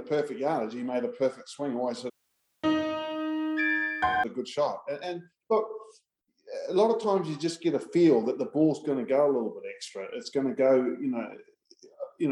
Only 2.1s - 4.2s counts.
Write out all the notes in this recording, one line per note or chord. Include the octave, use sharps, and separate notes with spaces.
D#4
G#6 A6 D7
F#5 G#5 C6 G6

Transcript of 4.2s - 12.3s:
a good shot. And, and look, a lot of times you just get a feel that the ball's going to go a little bit extra. It's going to go, you know, you